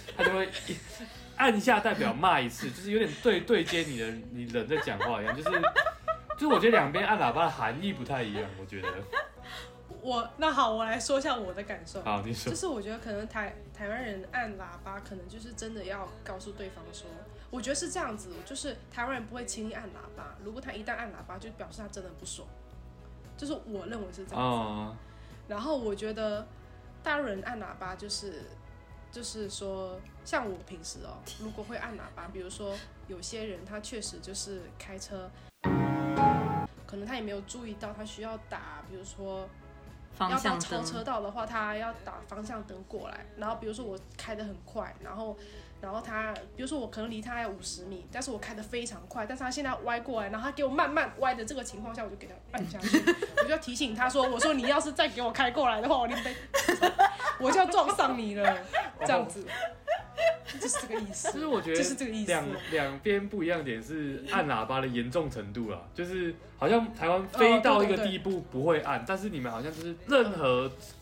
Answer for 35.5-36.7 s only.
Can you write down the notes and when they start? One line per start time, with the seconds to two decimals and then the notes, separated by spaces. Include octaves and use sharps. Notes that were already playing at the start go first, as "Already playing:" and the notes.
35.64 C2 F#2 C#3 D#4 A#5
36.17 E2 G2 D#3 A4 G#5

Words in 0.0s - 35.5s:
他就会一按一下代表骂一次，就是有点对对接你的你人在讲话一样，就是就是我觉得两边按喇叭的含义不太一样，我觉得。我那好，我来说一下我的感受。好，你说就。是我觉得可能台台湾人按喇叭，可能就是真的要告诉对方说，我觉得是这样子，就是台湾人不会轻易按喇叭，如果他一旦按喇叭，就表示他真的不爽，就是我认为是这样子。哦，然后我觉得大陆人按喇叭就是就是说，像我平时哦， 如果会按喇叭，比如说有些人他确实就是开车，